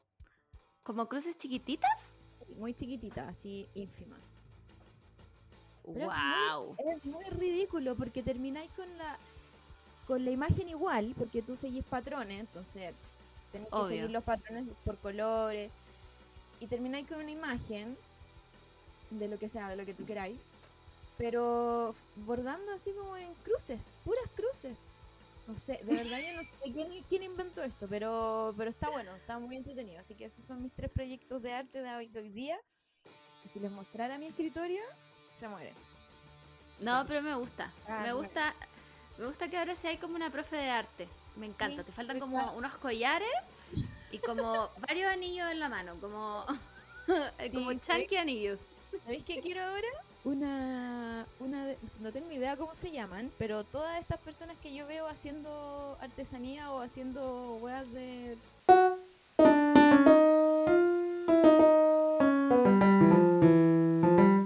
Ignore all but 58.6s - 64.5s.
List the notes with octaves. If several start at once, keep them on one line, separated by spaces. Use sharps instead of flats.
F#4
D#4
D4
D4
C#4
D#4
F4
E4
D#4
D#4
C#4
B3
G3
G3
E3
F3
E3
F3
G3